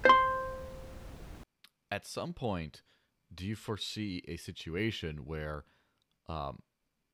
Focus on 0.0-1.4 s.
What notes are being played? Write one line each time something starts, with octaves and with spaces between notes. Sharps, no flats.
C5 C6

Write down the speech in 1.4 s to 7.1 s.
at some point, do you foresee a situation where um,